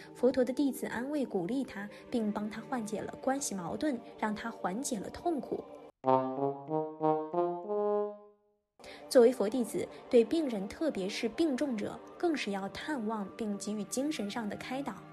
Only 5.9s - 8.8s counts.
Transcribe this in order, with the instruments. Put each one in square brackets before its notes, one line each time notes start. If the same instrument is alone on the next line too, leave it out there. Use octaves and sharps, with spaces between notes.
[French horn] C3
C#3
D#3
D#3
F3
G#3